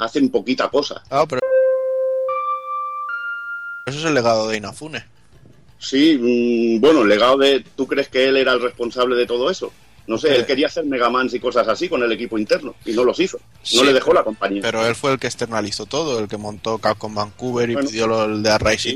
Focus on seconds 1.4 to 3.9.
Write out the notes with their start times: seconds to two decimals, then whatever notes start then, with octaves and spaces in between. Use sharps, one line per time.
1.42 C5
2.28 D6
3.09 F6